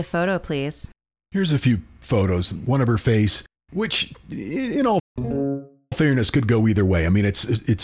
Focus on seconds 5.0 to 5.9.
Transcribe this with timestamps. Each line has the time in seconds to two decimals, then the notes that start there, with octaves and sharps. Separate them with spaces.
5.18 B2
5.24 A#3
5.31 C#3